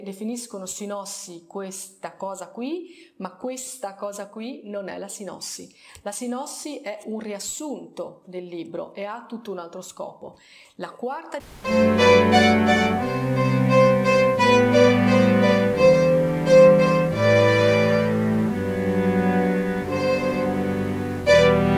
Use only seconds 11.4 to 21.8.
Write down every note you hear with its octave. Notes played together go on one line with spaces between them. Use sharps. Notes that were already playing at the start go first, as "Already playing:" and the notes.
G2 F#3 A3 C5
B4 D5
D5 F#5
D5 F#5
C3 G3 B3 C5
C5
C5
C5
A2 G3 B3 B4
B4 D5
C5
B4 D5
E2 D3 G3 C5
C5
C5
A2 E3 G3 B4 D5
G2 F#3 B3
G2 D3 F#3 B3 C5
E2 B2 G3 B3 B4 D5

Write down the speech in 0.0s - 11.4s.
definiscono sinossi questa cosa qui, ma questa cosa qui non è la sinossi. La sinossi è un riassunto del libro e ha tutto un altro scopo. La quarta